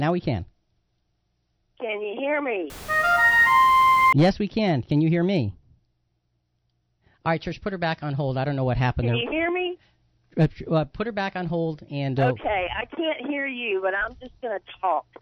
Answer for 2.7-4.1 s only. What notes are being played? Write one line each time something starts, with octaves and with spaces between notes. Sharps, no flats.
D#5
F5
A#5
A#5
C6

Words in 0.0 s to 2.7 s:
Now we can. Can you hear me?